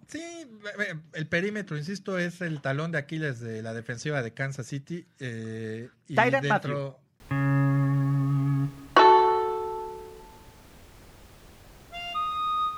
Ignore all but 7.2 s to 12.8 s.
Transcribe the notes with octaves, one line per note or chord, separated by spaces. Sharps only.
C#3
F#4 A4
F5
D#6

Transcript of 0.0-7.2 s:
Sí, eh, el perímetro, insisto, es el talón de Aquiles de la defensiva de Kansas City. eh, y dentro,